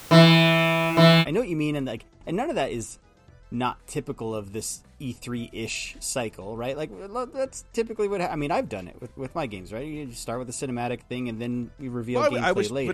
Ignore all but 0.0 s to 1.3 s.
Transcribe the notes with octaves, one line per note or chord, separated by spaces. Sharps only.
E3
E3